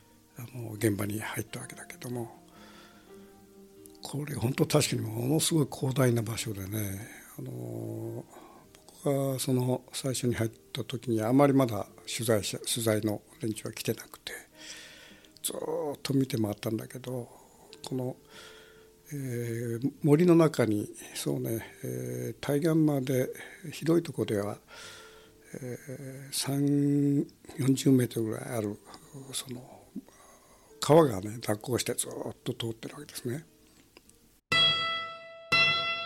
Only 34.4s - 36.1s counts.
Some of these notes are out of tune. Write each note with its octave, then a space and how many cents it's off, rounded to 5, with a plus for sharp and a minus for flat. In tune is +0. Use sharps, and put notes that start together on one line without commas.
E5 +10
E5 +35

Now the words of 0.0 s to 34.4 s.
あの現場に入ったわけだけどもこれ本当確かにものすごい広大な場所でねあの僕がその最初に入った時にあまりまだ取材者取材の連中は来てなくてずっと見て回ったんだけどこの、えー、森の中にそうね、えー、対岸まで広いとこでは、えー、340メートルぐらいある その川がね蛇行してずっと通ってるわけですね。